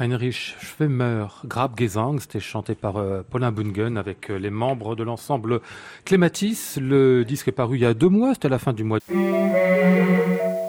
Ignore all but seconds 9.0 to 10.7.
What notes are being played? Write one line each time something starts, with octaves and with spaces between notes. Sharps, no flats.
G3 F4
E5
F#3 C#5
G#4
A#4
A#4
E5